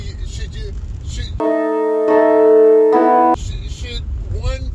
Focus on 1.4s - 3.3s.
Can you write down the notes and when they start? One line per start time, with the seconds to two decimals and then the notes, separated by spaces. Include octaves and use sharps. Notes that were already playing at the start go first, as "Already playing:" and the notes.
Already playing: A3 D#4 A4 E5
2.08 A3 D#4 A4 E5
2.92 B3 E4 A4